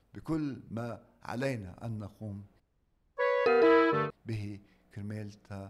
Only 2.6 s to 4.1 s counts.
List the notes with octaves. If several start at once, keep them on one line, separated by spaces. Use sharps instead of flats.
B4 C#5
B3 G4 A#4 F5
E4 A#4
G2 D3 A3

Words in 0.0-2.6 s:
بكل ما علينا أن نقوم